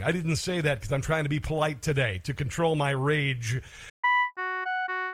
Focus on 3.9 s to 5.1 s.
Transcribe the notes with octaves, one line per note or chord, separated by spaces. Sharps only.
B5
F#4
F#5
F#4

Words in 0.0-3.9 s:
I didn't say that because I'm trying to be polite today to control my rage